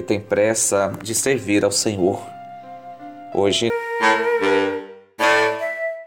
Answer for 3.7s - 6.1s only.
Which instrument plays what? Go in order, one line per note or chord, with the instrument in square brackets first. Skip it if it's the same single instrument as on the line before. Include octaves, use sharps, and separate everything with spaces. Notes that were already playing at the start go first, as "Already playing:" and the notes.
Already playing: [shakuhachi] A#4
[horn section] A2
G2
[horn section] A2 [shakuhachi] D5
[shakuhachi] E5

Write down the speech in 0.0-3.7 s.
tem pressa de servir ao Senhor. Hoje,